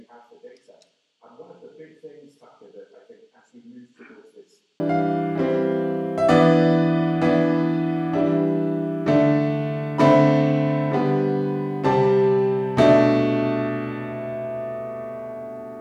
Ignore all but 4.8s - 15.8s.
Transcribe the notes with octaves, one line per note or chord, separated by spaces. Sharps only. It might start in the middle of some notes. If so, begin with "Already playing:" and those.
Already playing: E3 G3 D4
F5
E3 G3 C4
E5
E3 B3 D4 D5
E3 B3 D4
E3 G3 D4 E5
D3 A3 D4
D3 A3 C4 B5
D3 G3 B3
C3 G3 C4 A5
B2 A3 D4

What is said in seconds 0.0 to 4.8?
has the data. And one of the big things, Tucker, that I think as we move this